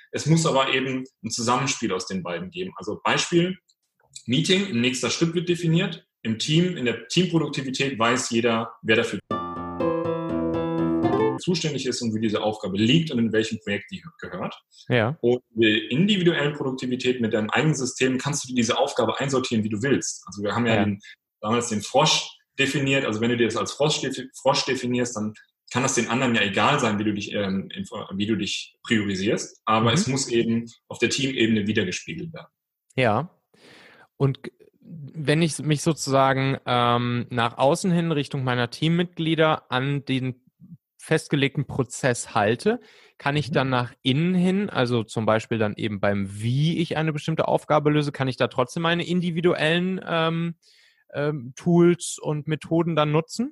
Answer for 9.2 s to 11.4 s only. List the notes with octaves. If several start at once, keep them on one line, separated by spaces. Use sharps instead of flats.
F2 D5
F2
E3 C5
E3
E2
E3
E2
C3 F4
G4
A4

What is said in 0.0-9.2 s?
Es muss aber eben ein Zusammenspiel aus den beiden geben. Also Beispiel, Meeting, ein nächster Schritt wird definiert im Team, in der Teamproduktivität weiß jeder, wer dafür